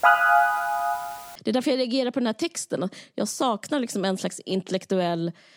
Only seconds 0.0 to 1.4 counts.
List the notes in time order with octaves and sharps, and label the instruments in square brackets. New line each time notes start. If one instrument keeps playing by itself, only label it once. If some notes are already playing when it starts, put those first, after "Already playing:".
[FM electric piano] F5 G#5 B5 D#6 F6 F#6